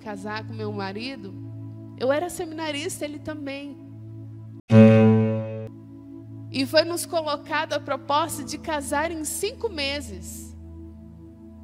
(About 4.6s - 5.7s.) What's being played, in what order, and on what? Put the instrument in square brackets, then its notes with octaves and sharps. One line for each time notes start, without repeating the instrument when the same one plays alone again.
[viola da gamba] A2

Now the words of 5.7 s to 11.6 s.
E foi nos colocado a proposta de casar em cinco meses.